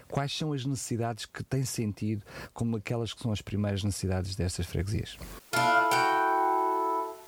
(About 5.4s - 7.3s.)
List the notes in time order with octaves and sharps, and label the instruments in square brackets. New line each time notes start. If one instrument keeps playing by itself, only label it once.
[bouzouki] D4 F4 [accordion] E4 A4
[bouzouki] F#4 G5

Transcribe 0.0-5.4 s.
Quais são as necessidades que tem sentido como aquelas que são as primeiras necessidades destas freguesias?